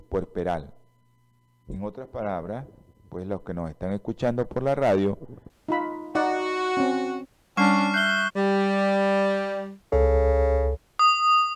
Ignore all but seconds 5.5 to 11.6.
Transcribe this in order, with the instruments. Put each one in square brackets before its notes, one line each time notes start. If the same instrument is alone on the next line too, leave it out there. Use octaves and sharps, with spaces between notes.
[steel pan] D#4 F4 B5
[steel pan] D#4 D5 F#5 [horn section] F#4
[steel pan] C4 C#4
[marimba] G3 [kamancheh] C#4 D4 [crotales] C#6 F6 C7
[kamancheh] E5 [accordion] F#6 G6 [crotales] C7 G7
[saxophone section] G3
[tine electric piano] C#2 A4 [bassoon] C#3
[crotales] D#6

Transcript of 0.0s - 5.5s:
puerperal. En otras palabras, pues los que nos están escuchando por la radio,